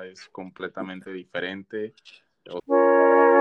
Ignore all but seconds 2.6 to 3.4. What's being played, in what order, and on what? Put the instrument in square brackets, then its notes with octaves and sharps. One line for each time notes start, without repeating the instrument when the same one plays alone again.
[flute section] C#4 F4 A#4 C#5
D#5
D5
D#5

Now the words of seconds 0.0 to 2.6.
es completamente diferente. O